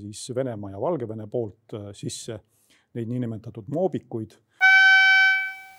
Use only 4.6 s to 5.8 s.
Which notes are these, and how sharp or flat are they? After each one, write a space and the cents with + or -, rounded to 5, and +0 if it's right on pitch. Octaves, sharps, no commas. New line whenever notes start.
G5 -40